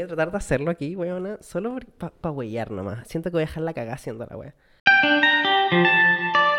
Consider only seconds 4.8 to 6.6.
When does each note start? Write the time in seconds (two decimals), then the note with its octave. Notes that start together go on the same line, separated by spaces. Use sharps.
4.87 G5
5.03 D4
5.23 A#5
5.45 G4
5.72 F3
5.85 A5
6.35 D5